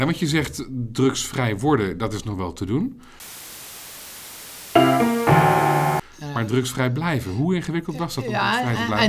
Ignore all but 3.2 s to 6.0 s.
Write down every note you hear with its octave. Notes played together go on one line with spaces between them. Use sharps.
C3 E4 F5 F7
A#3 A#4
A1 D2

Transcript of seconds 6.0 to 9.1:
eh, Maar drugsvrij blijven, hoe ingewikkeld was dat om ja, drugsvrij te en, en blijven?